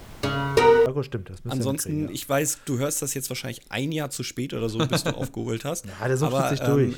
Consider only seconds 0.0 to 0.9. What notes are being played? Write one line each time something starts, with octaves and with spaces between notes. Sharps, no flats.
C#3
B3 A#4